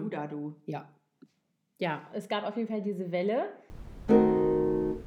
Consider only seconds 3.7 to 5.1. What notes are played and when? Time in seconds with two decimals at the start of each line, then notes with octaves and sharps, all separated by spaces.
4.08 D#3 A3 C4 D#4 F#4 A#4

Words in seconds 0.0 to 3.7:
Luda, du. Ja. Ja, es gab auf jeden Fall diese Welle.